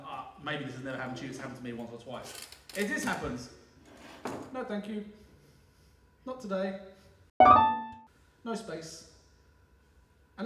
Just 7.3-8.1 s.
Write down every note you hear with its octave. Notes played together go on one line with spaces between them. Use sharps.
F#5
D6
D#6
A5